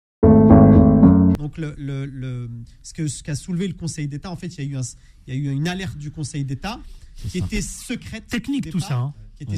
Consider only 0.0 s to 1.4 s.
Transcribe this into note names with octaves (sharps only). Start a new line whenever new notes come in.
G#1 A3
G#1
G#1
F#2